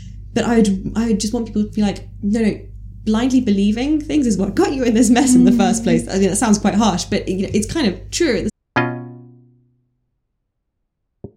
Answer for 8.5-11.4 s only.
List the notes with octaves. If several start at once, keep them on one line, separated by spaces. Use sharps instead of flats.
B2 C#4 F4 D#5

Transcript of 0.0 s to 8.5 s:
but I would I would just want people to be like, no, no, blindly believing things is what got you in this mess in the first place. Mm. I mean, that sounds quite harsh, but you know, it's kind of true at the